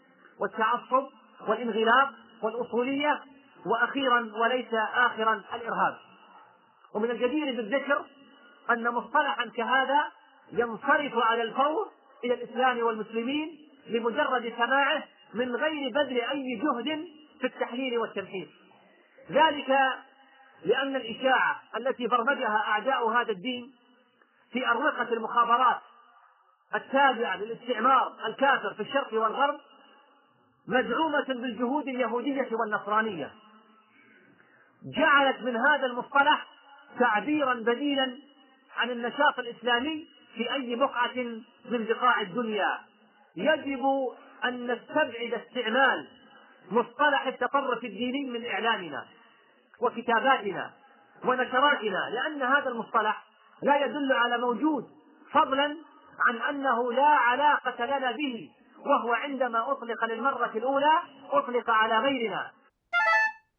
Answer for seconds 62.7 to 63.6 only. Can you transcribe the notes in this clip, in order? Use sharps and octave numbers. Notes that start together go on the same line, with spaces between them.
F5
A5
E5
A5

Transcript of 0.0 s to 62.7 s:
والتعصب والانغلاق والأصولية وأخيرا وليس آخرا الإرهاب. ومن الجدير بالذكر أن مصطلحا كهذا ينصرف على الفور إلى الإسلام والمسلمين لمجرد سماعه من غير بذل أي جهد في التحليل والتمحيص ذلك لأن الإشاعة التي برمجها أعداء هذا الدين في أروقة المخابرات التابعة للاستعمار الكافر في الشرق والغرب مدعومة بالجهود اليهودية والنصرانية. جعلت من هذا المصطلح تعبيرا بديلا عن النشاط الإسلامي في أي بقعة من بقاع الدنيا. يجب أن نستبعد استعمال مصطلح التطرف الديني من إعلامنا وكتاباتنا ونشراتنا لأن هذا المصطلح لا يدل على موجود فضلا عن أنه لا علاقة لنا به وهو عندما أطلق للمرة الأولى أطلق على غيرنا.